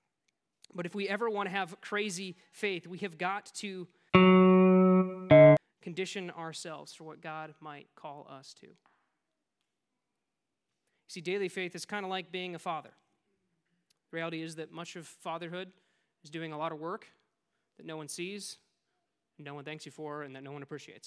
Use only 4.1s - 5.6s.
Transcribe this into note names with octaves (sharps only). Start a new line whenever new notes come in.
F#3
D3 D#5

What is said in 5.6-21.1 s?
condition ourselves for what God might call us to. You see, daily faith is kind of like being a father. The reality is that much of fatherhood is doing a lot of work that no one sees, no one thanks you for, and that no one appreciates.